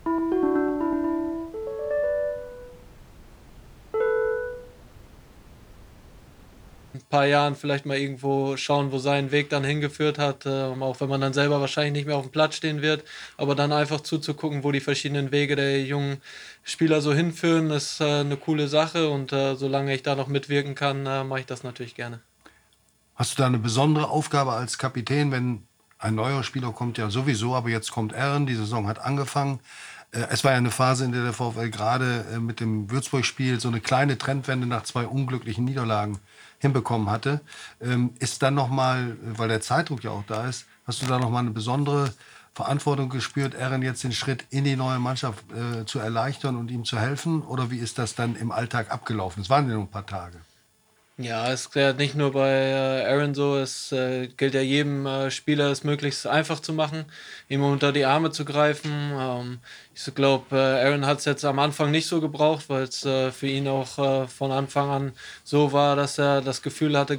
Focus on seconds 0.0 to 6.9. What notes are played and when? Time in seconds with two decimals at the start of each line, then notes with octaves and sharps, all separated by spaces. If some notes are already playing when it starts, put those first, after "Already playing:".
0.06 E4
0.18 E4
0.32 F#4
0.43 D4
0.56 D4
0.68 D4
0.81 E4
0.92 D4
1.04 E4
1.54 A4
1.67 C#5
1.79 D5
1.91 D5
2.03 B4
3.94 A4
4.00 B4